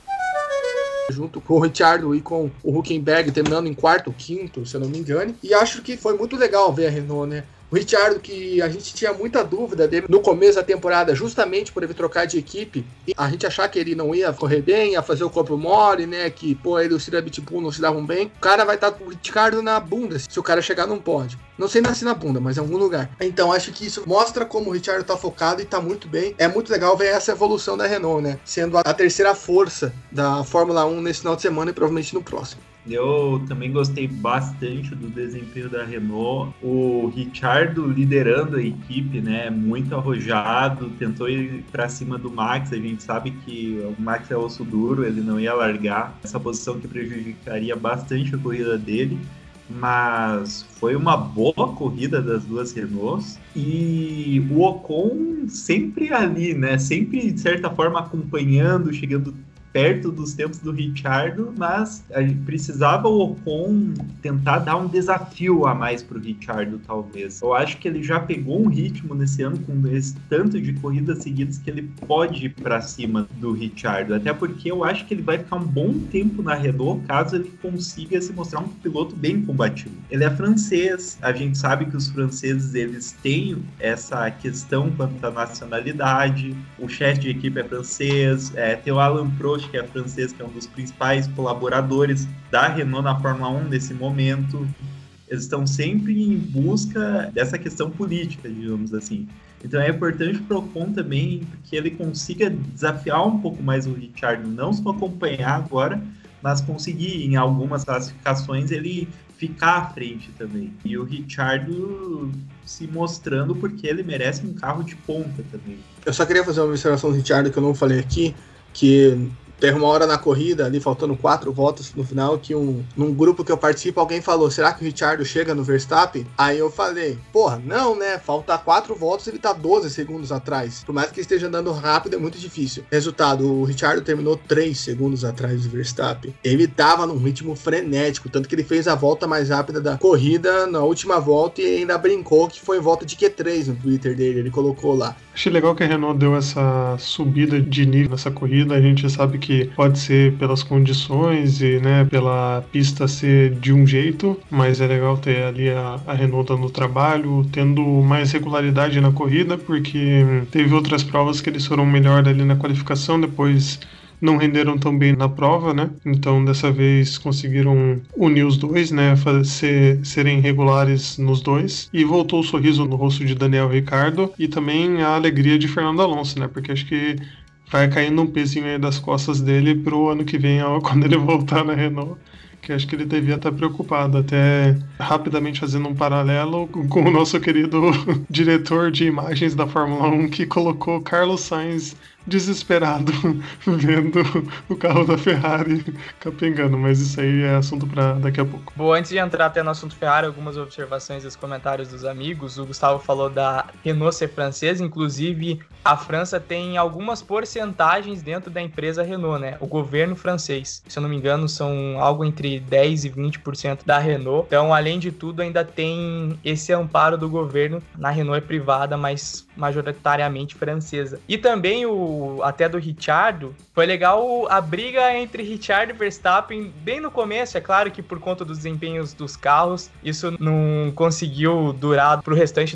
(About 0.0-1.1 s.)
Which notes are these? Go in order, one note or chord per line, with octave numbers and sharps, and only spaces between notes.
G5
F#5
D5
C#5
B4
C#5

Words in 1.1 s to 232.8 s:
Junto com o Ricciardo e com o Huckenberg terminando em quarto quinto, se eu não me engano. E acho que foi muito legal ver a Renault, né? O Richard, que a gente tinha muita dúvida dele no começo da temporada, justamente por ele trocar de equipe, e a gente achar que ele não ia correr bem, ia fazer o corpo mole, né? Que, pô, ele e o Cira Bitbull não se davam bem. O cara vai estar com o Richard na bunda se o cara chegar num pódio. Não sei nascer na bunda, mas em algum lugar. Então acho que isso mostra como o Richard tá focado e tá muito bem. É muito legal ver essa evolução da Renault, né? Sendo a terceira força da Fórmula 1 nesse final de semana e provavelmente no próximo. Eu também gostei bastante do desempenho da Renault. O Richardo liderando a equipe, né? Muito arrojado, tentou ir para cima do Max. A gente sabe que o Max é osso duro, ele não ia largar essa posição que prejudicaria bastante a corrida dele. Mas foi uma boa corrida das duas Renaults e o Ocon sempre ali, né? Sempre de certa forma acompanhando, chegando perto dos tempos do Richardo, mas a gente precisava o Ocon tentar dar um desafio a mais para o Richardo, talvez. Eu acho que ele já pegou um ritmo nesse ano com esse tanto de corridas seguidas que ele pode ir para cima do Richardo, até porque eu acho que ele vai ficar um bom tempo na Renault caso ele consiga se mostrar um piloto bem combativo. Ele é francês, a gente sabe que os franceses eles têm essa questão quanto à nacionalidade, o chefe de equipe é francês, é, tem o Alan Prost que é francês, que é um dos principais colaboradores da Renault na Fórmula 1 nesse momento. Eles estão sempre em busca dessa questão política, digamos assim. Então é importante para o Ocon também que ele consiga desafiar um pouco mais o Richard, não só acompanhar agora, mas conseguir em algumas classificações ele ficar à frente também. E o Richard se mostrando porque ele merece um carro de ponta também. Eu só queria fazer uma observação do Richard que eu não falei aqui, que Teve uma hora na corrida, ali faltando quatro voltas no final, que um, num grupo que eu participo, alguém falou: será que o Richard chega no Verstappen? Aí eu falei: porra, não, né? Falta quatro voltas, ele tá 12 segundos atrás. Por mais que esteja andando rápido, é muito difícil. Resultado: o Richard terminou 3 segundos atrás do Verstappen. Ele tava num ritmo frenético, tanto que ele fez a volta mais rápida da corrida na última volta e ainda brincou que foi volta de Q3 no Twitter dele. Ele colocou lá. Achei legal que a Renault deu essa subida de nível nessa corrida. A gente sabe que pode ser pelas condições e né, pela pista ser de um jeito, mas é legal ter ali a, a Renault dando trabalho, tendo mais regularidade na corrida, porque teve outras provas que eles foram melhor ali na qualificação, depois não renderam tão bem na prova, né? Então dessa vez conseguiram unir os dois, né? Fazer, serem regulares nos dois. E voltou o sorriso no rosto de Daniel Ricardo e também a alegria de Fernando Alonso, né? Porque acho que vai caindo um pezinho aí das costas dele pro ano que vem, quando ele voltar na Renault que acho que ele devia estar preocupado, até rapidamente fazendo um paralelo com o nosso querido diretor de imagens da Fórmula 1 que colocou Carlos Sainz desesperado vendo o carro da Ferrari capengando, mas isso aí é assunto para daqui a pouco. Bom, antes de entrar até no assunto Ferrari, algumas observações dos comentários dos amigos. O Gustavo falou da Renault ser francesa, inclusive a França tem algumas porcentagens dentro da empresa Renault, né? O governo francês, se eu não me engano, são algo entre 10 e 20% da Renault. Então, além de tudo, ainda tem esse amparo do governo. Na Renault é privada, mas majoritariamente francesa. E também o até do Richardo, foi legal a briga entre Richard e Verstappen bem no começo. É claro que por conta dos desempenhos dos carros, isso não conseguiu durar pro restante